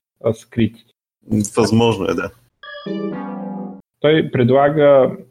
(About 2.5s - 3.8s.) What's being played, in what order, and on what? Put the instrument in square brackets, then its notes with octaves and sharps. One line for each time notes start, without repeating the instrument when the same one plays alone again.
[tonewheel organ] D5 G#6
[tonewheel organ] E3 G3 G#3 [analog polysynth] D5
[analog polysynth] F3 G3 C#4 [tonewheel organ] B3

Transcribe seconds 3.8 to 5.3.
Той предлага